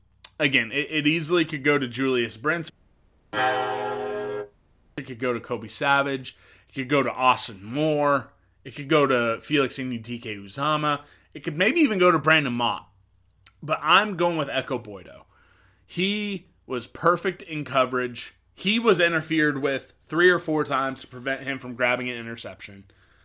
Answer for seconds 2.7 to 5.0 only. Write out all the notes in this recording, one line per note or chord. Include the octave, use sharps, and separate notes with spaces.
G#2 B2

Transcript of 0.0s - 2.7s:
again, it, it, easily could go to Julius Brents.